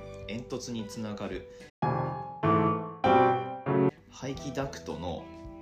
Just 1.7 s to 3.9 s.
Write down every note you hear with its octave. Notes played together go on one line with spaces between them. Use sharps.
F2 C3 D#3 G3 G#5
G#2 E3 A3
B2 G3 C4 G5
C#3 F#3 A3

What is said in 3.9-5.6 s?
排気ダクトの